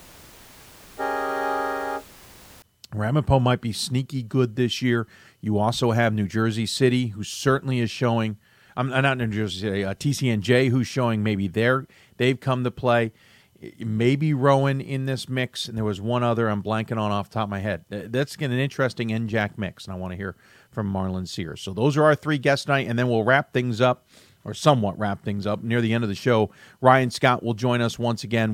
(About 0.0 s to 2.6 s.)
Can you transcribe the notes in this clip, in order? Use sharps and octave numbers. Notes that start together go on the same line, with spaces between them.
C#4 G4 G#4 A#4 D#5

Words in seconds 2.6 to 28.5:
Ramapo might be sneaky good this year. You also have New Jersey City, who certainly is showing. I'm um, not New Jersey City, uh, TCNJ, who's showing maybe they're they've come to play. Maybe Rowan in this mix, and there was one other I'm blanking on off the top of my head. That's an interesting NJAC mix, and I want to hear from Marlon Sears. So those are our three guest night, and then we'll wrap things up or somewhat wrap things up near the end of the show. Ryan Scott will join us once again.